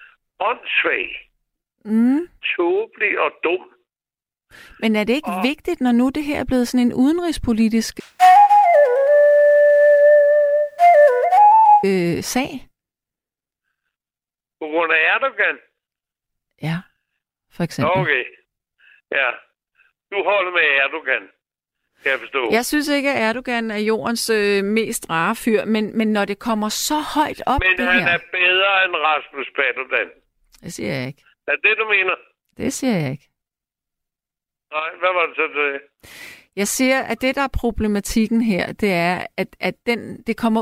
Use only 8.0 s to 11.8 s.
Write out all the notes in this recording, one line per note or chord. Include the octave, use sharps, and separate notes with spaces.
F#5
G#5
G#5
F5
D5
B4
C#5
D5
F5
D5
B4
F5
F#5
G#5
A5
G#5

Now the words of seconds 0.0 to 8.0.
åndssvag, Mm. tåbelig og dum. Men er det ikke Og- vigtigt, når nu det her er blevet sådan en udenrigspolitisk